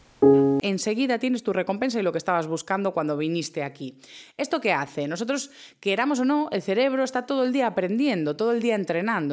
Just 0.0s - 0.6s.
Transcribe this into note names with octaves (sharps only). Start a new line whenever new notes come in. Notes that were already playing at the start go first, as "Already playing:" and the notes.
C#3 G#4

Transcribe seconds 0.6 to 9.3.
Enseguida tienes tu recompensa y lo que estabas buscando cuando viniste aquí. ¿Esto qué hace? Nosotros, queramos o no, el cerebro está todo el día aprendiendo, todo el día entrenando.